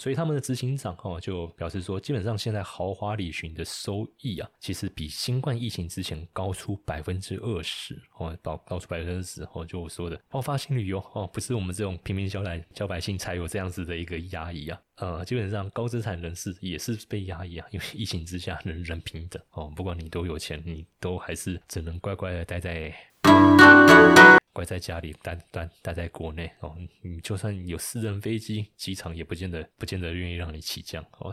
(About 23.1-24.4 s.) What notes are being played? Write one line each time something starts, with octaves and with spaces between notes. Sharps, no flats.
G2 E4
C4 D4 F#4
F2 E4 C#5 F#5
F#3 E4 B4 D#5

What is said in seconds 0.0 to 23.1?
所以他们的执行长哦就表示说，基本上现在豪华旅行的收益啊，其实比新冠疫情之前高出百分之二十哦，高高出百分之十哦，就我说的爆发性旅游哦，不是我们这种平民小来小百姓才有这样子的一个压抑啊。呃，基本上高资产人士也是被压抑啊，因为疫情之下人人平等哦，不管你多有钱，你都还是只能乖乖的待在。